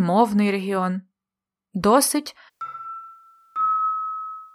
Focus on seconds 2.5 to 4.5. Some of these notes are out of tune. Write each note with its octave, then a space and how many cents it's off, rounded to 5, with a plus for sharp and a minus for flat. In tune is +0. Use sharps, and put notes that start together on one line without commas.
E6 +25
E6 -45